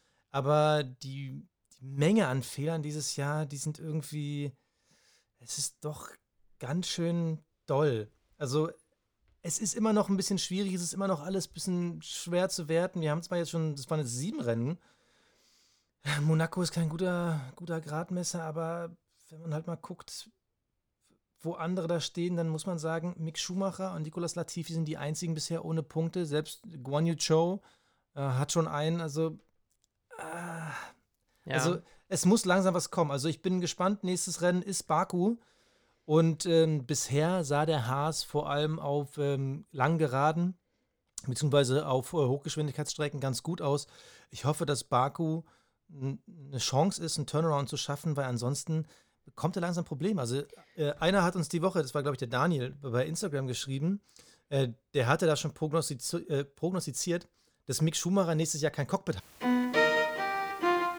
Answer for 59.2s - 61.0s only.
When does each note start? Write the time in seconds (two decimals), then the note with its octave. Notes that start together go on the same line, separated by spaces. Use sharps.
59.40 B3
59.73 A#4 D#5
60.16 G4
60.61 F4